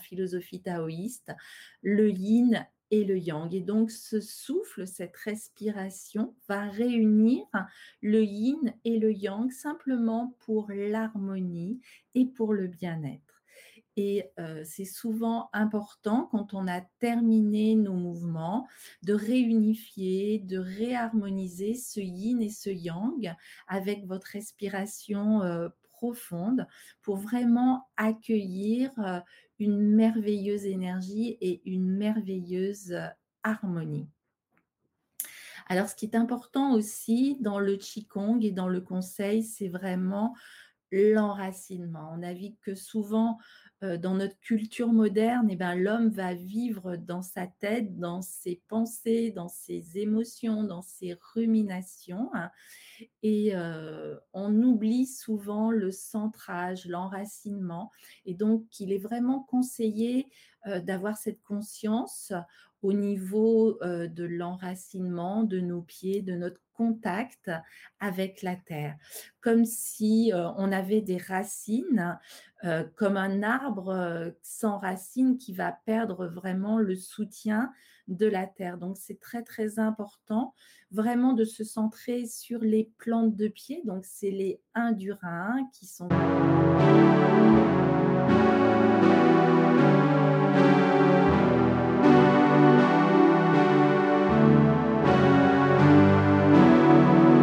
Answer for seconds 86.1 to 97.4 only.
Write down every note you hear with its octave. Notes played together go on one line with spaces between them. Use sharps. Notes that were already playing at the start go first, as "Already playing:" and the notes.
Already playing: F#2 C#3 E3
D3 F#3 A3 E4 G4
E2 C#3 F#3
A2 G3 C#4 F#4
E3 G3 B3 F#4
D3 G3 C#4
D3 F#3 C#4 G4
E2 B2 G3
D3 G3 B3 D4 F#4
E3 G3 D4 F#4
D3 G3 D4 F#4
E2 D3 A3
F#2 C#3 G3 C#4 F#4
G2 D3 G3 D4
E2 D3 F#3 B3 E4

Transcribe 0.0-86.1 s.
philosophie taoïste, le yin et le yang. Et donc, ce souffle, cette respiration va réunir le yin et le yang simplement pour l'harmonie et pour le bien-être. Et euh, c'est souvent important quand on a terminé nos mouvements de réunifier, de réharmoniser ce yin et ce yang avec votre respiration euh, profonde pour vraiment accueillir euh, une merveilleuse énergie et une merveilleuse harmonie. Alors, ce qui est important aussi dans le Qigong et dans le conseil, c'est vraiment l'enracinement. On a vu que souvent, euh, dans notre culture moderne, eh ben, l'homme va vivre dans sa tête, dans ses pensées, dans ses émotions, dans ses ruminations. Hein. et euh, on oublie souvent le centrage, l'enracinement. Et donc, il est vraiment conseillé euh, d'avoir cette conscience au niveau de l'enracinement de nos pieds, de notre contact avec la terre, comme si euh, on avait des racines, euh, comme un arbre euh, sans racines qui va perdre vraiment le soutien de la terre. Donc c'est très très important vraiment de se centrer sur les plantes de pied. Donc c'est les indurins qui sont